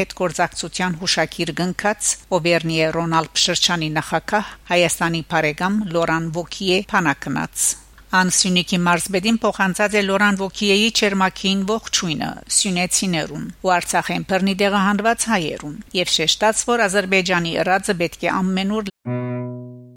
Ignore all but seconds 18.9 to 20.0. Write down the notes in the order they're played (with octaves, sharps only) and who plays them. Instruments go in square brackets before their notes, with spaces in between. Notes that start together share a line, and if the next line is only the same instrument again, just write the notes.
[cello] B2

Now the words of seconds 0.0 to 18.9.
հետ գործակցության հուշակիր գնքած Օվերնիե Ռոնալդ շրջանի նախագահ Հայաստանի բարեկամ Լորան Վոկիե Փանակնած Անսյունիքի մարզբեդին փոխանցած է Լորան Վոկիեի Չերմակին ողջույնը Սյունեցիներուն ու Արցախեն բռնի դեղահանված հայերուն եւ շեշտած որ Ադրբեջանի ռածը պետք է ամենուր